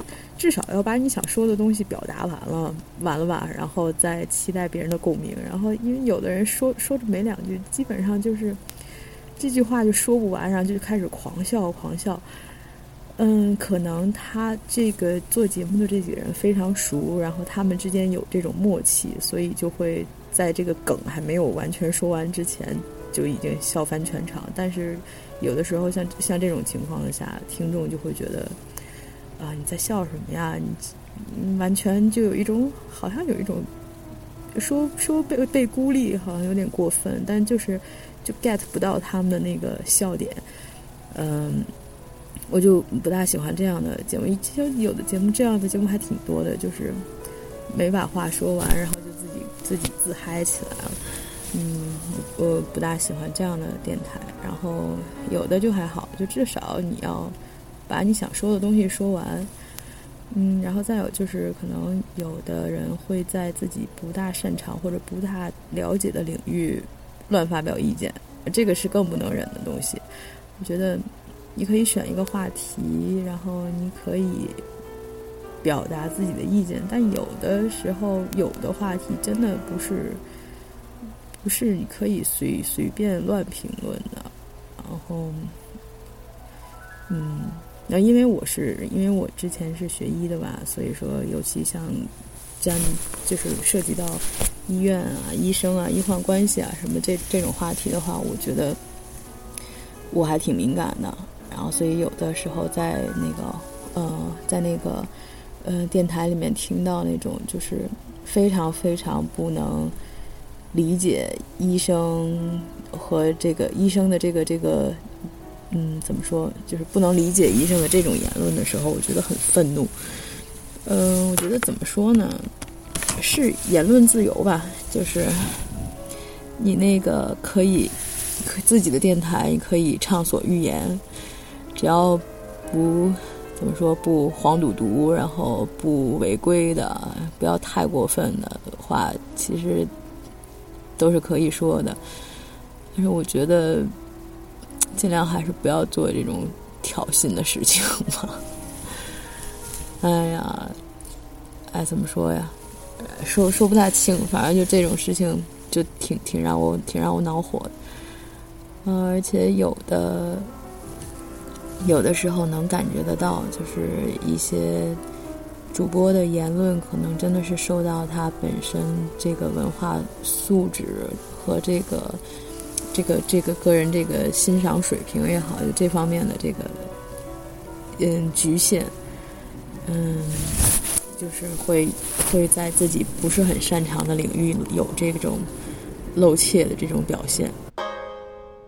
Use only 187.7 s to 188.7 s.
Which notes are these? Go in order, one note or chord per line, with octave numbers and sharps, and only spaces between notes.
G#3 C5 C#5 D#5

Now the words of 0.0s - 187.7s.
至少要把你想说的东西表达完了，完了吧，然后再期待别人的共鸣。然后，因为有的人说说着没两句，基本上就是这句话就说不完，然后就开始狂笑狂笑。嗯，可能他这个做节目的这几个人非常熟，然后他们之间有这种默契，所以就会在这个梗还没有完全说完之前就已经笑翻全场。但是有的时候像像这种情况下，听众就会觉得。啊，你在笑什么呀？你完全就有一种，好像有一种说说被被孤立，好像有点过分，但就是 就 get 不到他们的那个笑点。嗯，我就不大喜欢这样的节目。其实有的节目这样的节目还挺多的，就是没把话说完，然后就自己自己自嗨起来了。嗯，我不大喜欢这样的电台。然后有的就还好，就至少你要把你想说的东西说完。嗯，然后再有就是，可能有的人会在自己不大擅长或者不大了解的领域乱发表意见，这个是更不能忍的东西。我觉得你可以选一个话题，然后你可以表达自己的意见，但有的时候有的话题真的不是不是你可以随随便乱评论的。然后，嗯。那因为我是因为我之前是学医的吧，所以说尤其像这样就是涉及到医院啊、医生啊、医患关系啊什么这这种话题的话，我觉得我还挺敏感的。然后所以有的时候在那个呃在那个呃电台里面听到那种就是非常非常不能理解医生和这个医生的这个这个。嗯，怎么说？就是不能理解医生的这种言论的时候，我觉得很愤怒。嗯，我觉得怎么说呢？是言论自由吧？就是你那个可以自己的电台你可以畅所欲言，只要不怎么说不黄赌毒，然后不违规的，不要太过分的话，其实都是可以说的。但是我觉得。尽量还是不要做这种挑衅的事情吧。哎呀，哎，怎么说呀？说说不太清，反正就这种事情，就挺挺让我挺让我恼火的。嗯，而且有的有的时候能感觉得到，就是一些主播的言论，可能真的是受到他本身这个文化素质和这个。这个这个个人这个欣赏水平也好，有这方面的这个嗯局限，嗯，就是会会在自己不是很擅长的领域有这种露怯的这种表现